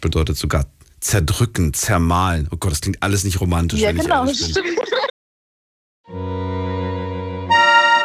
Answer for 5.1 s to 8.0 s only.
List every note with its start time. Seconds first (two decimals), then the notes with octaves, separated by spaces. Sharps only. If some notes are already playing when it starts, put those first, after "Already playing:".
6.10 F#2 A#4 B4
7.50 F4 D5 A#5 F6